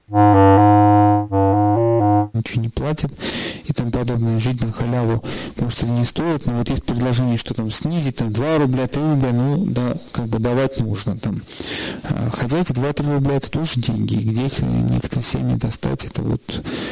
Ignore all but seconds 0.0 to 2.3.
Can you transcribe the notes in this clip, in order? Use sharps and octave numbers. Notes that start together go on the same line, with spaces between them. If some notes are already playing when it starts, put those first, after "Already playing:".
G#2
G2
G#2
G2
G#2
A#2
G#2